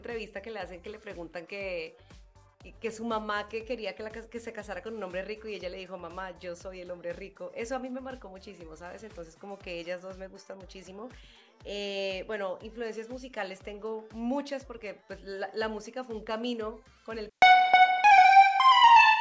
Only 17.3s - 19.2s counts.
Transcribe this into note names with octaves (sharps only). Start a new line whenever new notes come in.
F#5
F#5
G#5
G5
F#5
G5
C6
B5
A#5
A5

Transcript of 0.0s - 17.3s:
entrevista que le hacen que le preguntan que que su mamá que quería que, la, que se casara con un hombre rico y ella le dijo, mamá, yo soy el hombre rico. Eso a mí me marcó muchísimo, ¿sabes? Entonces como que ellas dos me gustan muchísimo. Eh, bueno, influencias musicales tengo muchas porque pues, la, música fue un camino con el